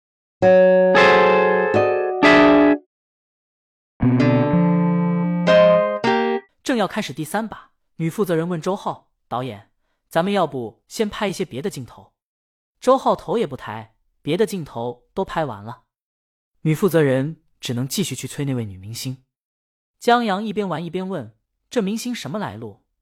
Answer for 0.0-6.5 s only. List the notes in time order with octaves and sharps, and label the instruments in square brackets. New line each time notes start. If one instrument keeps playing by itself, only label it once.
[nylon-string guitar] F#3
[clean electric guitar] G#4 A4 C5
[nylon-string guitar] F#4 D5 D#5
[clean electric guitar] D4 G#4 E5
[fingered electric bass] B2 B3 C4
[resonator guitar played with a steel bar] D3
[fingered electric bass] F3
[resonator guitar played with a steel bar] G#3 C5 D#5
A#3 G4